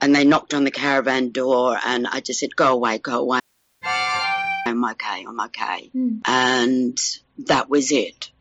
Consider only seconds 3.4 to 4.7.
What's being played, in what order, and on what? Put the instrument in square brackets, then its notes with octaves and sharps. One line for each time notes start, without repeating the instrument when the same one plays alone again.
[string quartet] C5 F#5 A5 D6 F6
G5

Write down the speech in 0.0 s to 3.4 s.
And they knocked on the caravan door and I just said, go away, go away.